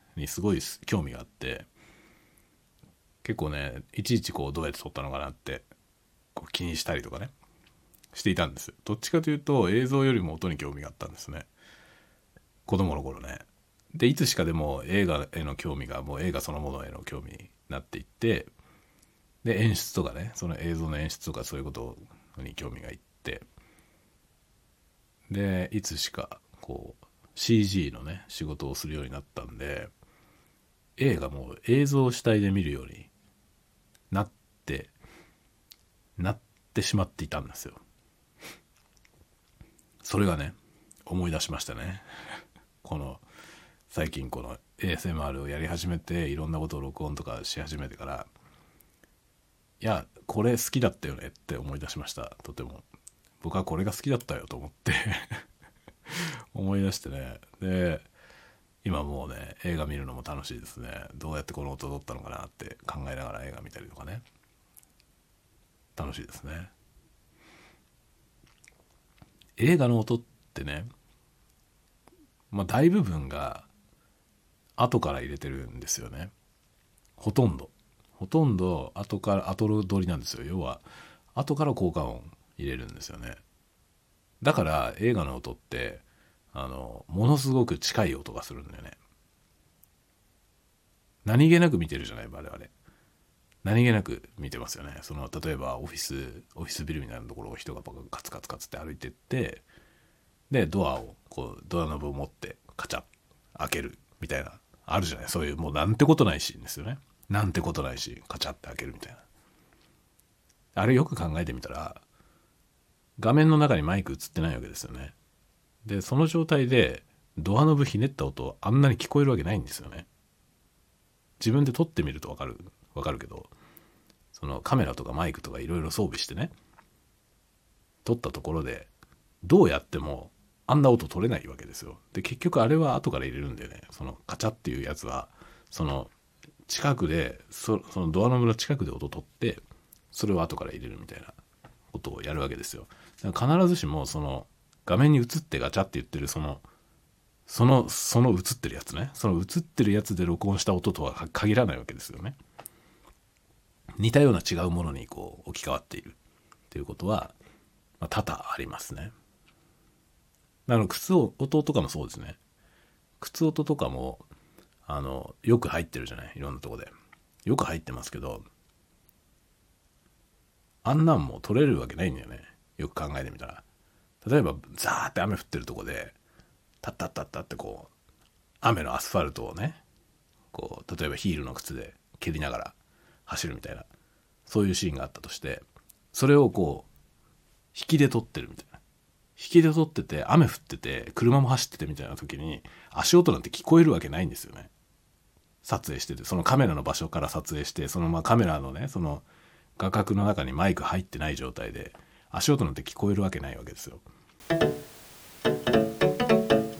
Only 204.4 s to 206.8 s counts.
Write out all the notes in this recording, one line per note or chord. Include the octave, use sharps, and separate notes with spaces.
E3
B2 D3
B2 D3
B2
A2 C#3
D3 F#3
B3
F#3 A3
A2 C#3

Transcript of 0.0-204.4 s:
にすごい興味があって結構ねいちいちこうどうやって撮ったのかなってこう気にしたりとかね。していたんです。どっちかというと映像よりも音に興味があったんですね。子供の頃ね。でいつしかでも映画への興味がもう映画そのものへの興味になっていってで演出とかねその映像の演出とかそういうことに興味がいって でいつしかこう CG のね仕事をするようになったんで 映画も映像主体で見るようになってなってしまっていたんですよ。それがね思い出しましたね。この 最近この ASMR をやり始めていろんなことを録音とかし始めてから いやこれ好きだったよねって思い出しました。とても。僕はこれが好きだったよと思って思い出してね。で今もうね映画見るのも楽しいですね。どうやってこの音取ったのかなって考えながら映画見たりとかね。楽しいですね。映画の音ってねまあ大部分が後から入れてるんですよね。ほとんど。ほとんど後から後取りなんですよ。要は後から効果音入れるんですよね。だから映画の音ってあのものすごく近い音がするんだよね。何気なく見てるじゃない我々。何気なく見てますよね。その、例えばオフィス、オフィスビルみたいなところを人がカツカツカツって歩いてって、で、ドアを、こう、ドアノブを持ってカチャッ開けるみたいな、あるじゃないそういう、もうなんてことないシーンですよね。なんてことないし、カチャって開けるみたいな。あれよく考えてみたら、画面の中にマイク映ってないわけですよね。で、その状態で、ドアノブひねった音、あんなに聞こえるわけないんですよね。自分で撮ってみるとわかる、わかるけど、そのカメラとかマイクとかいろいろ装備してね、撮ったところで、どうやってもあんな音取れないわけですよ。で、結局あれは後から入れるんでね、そのカチャっていうやつは、その近くでそ、そのドアノブの近くで音取って、それを後から入れるみたいなことをやるわけですよ。だから必ずしもその画面に映ってガチャって言ってるそのその、その映ってるやつね。その映ってるやつで録音した音とは限らないわけですよね。似たような違うものにこう置き換わっているっていうことは、まあ、多々ありますね。だから靴音とかもそうですね。靴音とかも、あの、よく入ってるじゃない？いろんなとこで。よく入ってますけど、あんなんも取れるわけないんだよね。よく考えてみたら。例えば、ザーって雨降ってるとこで、タッタッタッタってこう、雨のアスファルトをね、こう、例えばヒールの靴で蹴りながら走るみたいな、そういうシーンがあったとして、それをこう、引きで撮ってるみたいな。引きで撮ってて、雨降ってて、車も走っててみたいな時に、足音なんて聞こえるわけないんですよね。撮影してて、そのカメラの場所から撮影して、そのまカメラのね、その画角の中にマイク入ってない状態で、足音なんて聞こえるわけないわけですよ。